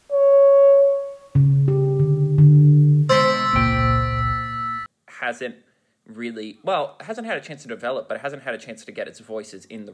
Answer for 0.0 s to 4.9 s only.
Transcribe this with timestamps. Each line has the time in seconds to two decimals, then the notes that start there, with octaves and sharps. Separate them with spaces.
0.12 C#5
1.35 C#3
1.68 G4
1.99 D3
2.38 D3
3.09 B2 G#3 C5 C6 E6 A6 B6
3.53 G#1 C#2 A#2 A#3 G5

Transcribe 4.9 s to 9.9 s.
hasn't really well hasn't had a chance to develop but it hasn't had a chance to get its voices in the